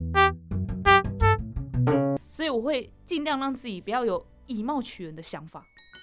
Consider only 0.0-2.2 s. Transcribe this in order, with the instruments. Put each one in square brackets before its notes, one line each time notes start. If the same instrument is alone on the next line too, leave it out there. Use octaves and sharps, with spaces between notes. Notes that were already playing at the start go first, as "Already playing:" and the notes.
Already playing: [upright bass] E2
[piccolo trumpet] G4
[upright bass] F#2
F#2
[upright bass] F#2 [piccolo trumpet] G4
[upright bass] G2
[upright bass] G2 [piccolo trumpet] A4
[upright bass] A2
C#3
B2
D3
C#3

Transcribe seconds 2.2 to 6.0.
所以我会尽量让自己不要有以貌取人的想法。